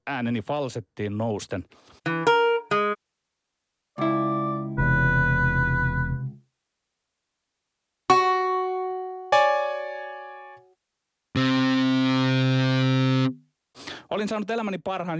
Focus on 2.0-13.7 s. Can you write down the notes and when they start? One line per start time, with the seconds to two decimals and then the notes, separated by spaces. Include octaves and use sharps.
2.06 E3
2.27 A#4
2.71 G#3
3.98 C#2 E4 D5
4.78 E1 E2 C3 B4
8.10 F#4 C#6
9.32 C#5 D5 G#5
11.36 C3 C4